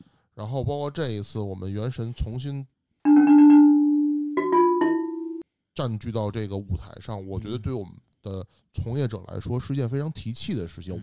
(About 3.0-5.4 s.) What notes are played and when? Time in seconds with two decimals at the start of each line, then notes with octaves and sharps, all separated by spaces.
3.05 D4
3.16 C#4
3.27 D4
3.38 D4
3.50 D4
4.37 F#4
4.52 F4
4.81 E4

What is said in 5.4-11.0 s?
占据到这个舞台上，我觉得对我们的从业者来说是一件非常提气的事情。